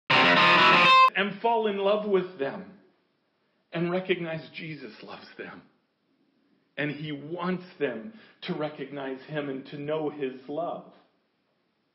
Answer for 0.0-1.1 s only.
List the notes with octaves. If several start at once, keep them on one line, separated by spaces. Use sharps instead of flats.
D2 C3
F2
F3 D#4
B2 E3
D2 F3
C5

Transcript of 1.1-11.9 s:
and fall in love with them. And recognize Jesus loves them. And He wants them to recognize Him and to know His love.